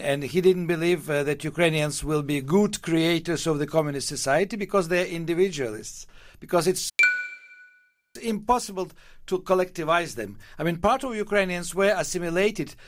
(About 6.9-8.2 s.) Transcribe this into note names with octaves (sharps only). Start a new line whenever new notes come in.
F#6 D7